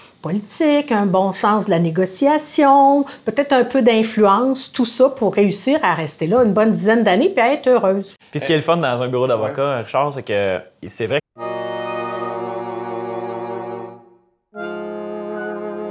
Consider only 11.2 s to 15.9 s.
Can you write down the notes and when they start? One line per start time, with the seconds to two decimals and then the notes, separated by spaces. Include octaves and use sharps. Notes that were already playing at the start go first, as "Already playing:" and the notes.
11.39 A#2 F#3 D#5
14.55 G#2 F3 G#3 F5
15.35 F#5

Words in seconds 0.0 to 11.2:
politique, un bon sens de la négociation, peut-être un peu d'influence, tout ça pour réussir à rester là une bonne dizaine d'années puis à être heureuse. Puis ce qui est le fun dans un bureau d'avocat, Richard, c'est que c'est vrai